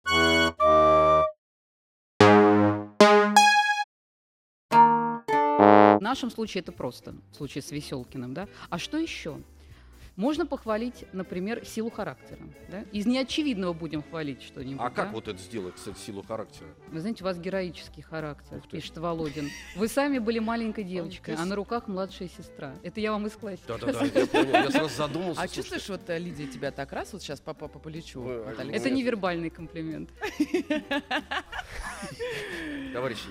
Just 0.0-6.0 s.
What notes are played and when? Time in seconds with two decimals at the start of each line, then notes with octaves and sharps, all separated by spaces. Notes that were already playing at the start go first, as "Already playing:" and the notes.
0.07 E2 C#6 F#6
0.60 D#2 D#5 D6
2.20 G#2
3.00 G#3
3.36 G#5
4.71 D#3 A#3
5.28 D4 A4
5.59 G#2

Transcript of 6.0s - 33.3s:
нашем случае это просто, в случае с Веселкиным, да, а что еще? Можно похвалить, например, силу характера, да, из неочевидного будем хвалить что-нибудь, А как да? вот это сделать, кстати, силу характера? Вы знаете, у вас героический характер, пишет Володин. Вы сами были маленькой девочкой, а на руках младшая сестра. Это я вам из классики. Да-да-да, я понял. Я сразу задумался. А чувствуешь, вот, э, Лидия, тебя так раз, вот сейчас по, плечу. Это невербальный комплимент. Товарищи,